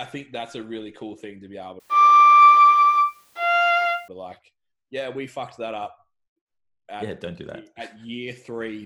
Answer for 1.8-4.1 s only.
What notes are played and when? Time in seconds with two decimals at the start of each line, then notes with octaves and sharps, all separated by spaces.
1.93 D6
3.38 F5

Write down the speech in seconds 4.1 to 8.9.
to like. Yeah, we fucked that up. At, Yeah, don't do that. At year three,